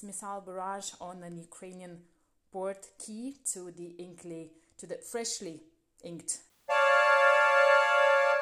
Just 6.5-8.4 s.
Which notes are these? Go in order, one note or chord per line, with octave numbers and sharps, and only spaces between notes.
C#5 D5 F5 A5